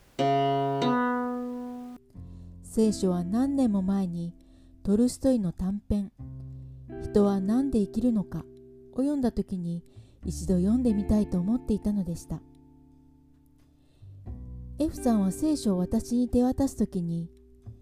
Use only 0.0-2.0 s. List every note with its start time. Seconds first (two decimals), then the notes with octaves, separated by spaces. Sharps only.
0.19 C#3
0.82 B3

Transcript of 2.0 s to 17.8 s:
聖書は何年も前にトルストイの短編「人は何で生きるのか」を読んだ時に一度読んでみたいと思っていたのでした。F さんは聖書を私に手渡す時に